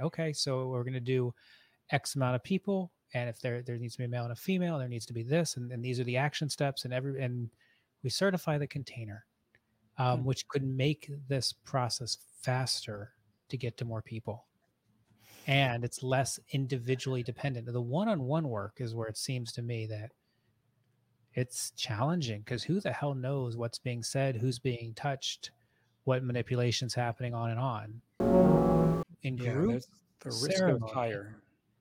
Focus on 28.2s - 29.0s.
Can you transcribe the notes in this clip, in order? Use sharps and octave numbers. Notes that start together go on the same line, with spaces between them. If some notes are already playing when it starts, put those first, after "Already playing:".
Already playing: B1 A#2 G#3 C#4 F#4
F#3
D#3
E3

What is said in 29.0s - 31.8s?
In yeah, group the risk ceremony, is higher